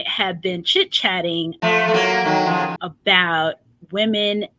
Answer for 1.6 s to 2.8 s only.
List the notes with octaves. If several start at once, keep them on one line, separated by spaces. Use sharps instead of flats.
F3 A3
A3
F#3 A#3
D#3 F#3
C#3 F3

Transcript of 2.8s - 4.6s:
about women